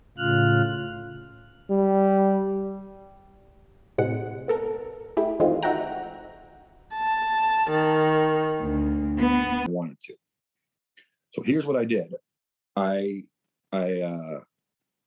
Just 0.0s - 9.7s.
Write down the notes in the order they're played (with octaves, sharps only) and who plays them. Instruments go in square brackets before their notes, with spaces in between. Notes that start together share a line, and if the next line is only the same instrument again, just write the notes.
[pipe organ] A2 C#3 F4 F6 F#6
[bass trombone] G3
[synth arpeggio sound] A2 C3 G#3 F#5 C#7
B3 A4 A#4
A3 E4 G4 G#4
D#3 E3 G#3 A3 C4 F4
D#4 F#4 E5 F#5 G5 A#5
[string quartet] A5
D#3
D2
B3